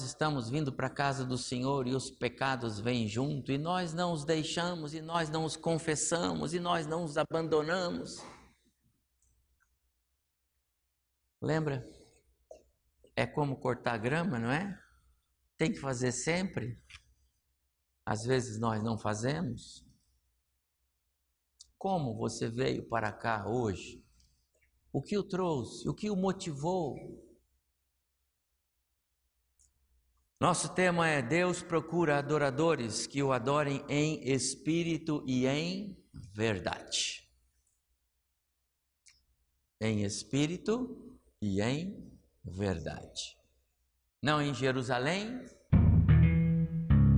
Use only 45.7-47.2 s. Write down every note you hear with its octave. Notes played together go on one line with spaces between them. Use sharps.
G#1 E2 G3 A#3
D#2 A#2 D#3
E3
C#2 G#2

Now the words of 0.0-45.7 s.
estamos vindo para a casa do Senhor e os pecados vêm junto e nós não os deixamos e nós não os confessamos e nós não os abandonamos. Lembra? É como cortar grama, não é? Tem que fazer sempre. Às vezes nós não fazemos. Como você veio para cá hoje? O que o trouxe? O que o motivou? Nosso tema é Deus procura adoradores que o adorem em espírito e em verdade. Em espírito e em verdade. Não em Jerusalém,